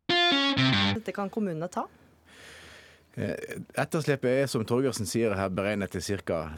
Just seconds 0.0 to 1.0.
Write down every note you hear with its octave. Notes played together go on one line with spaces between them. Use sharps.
F4
C#4
C3
G2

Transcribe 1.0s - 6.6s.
dette kan kommunene ta? Eh, etterslepet er som Torgersen sier her beregnet til ca.